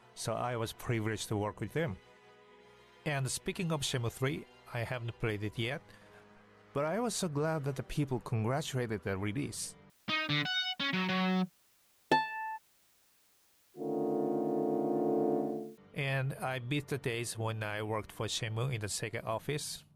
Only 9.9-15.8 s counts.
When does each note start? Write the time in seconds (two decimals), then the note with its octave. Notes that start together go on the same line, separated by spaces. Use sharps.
10.09 D#4
10.29 D3
10.45 F#5
10.80 C#4
10.93 F#3
11.09 F#3
12.12 A5
13.77 D3 D#3 A3 C#4 F4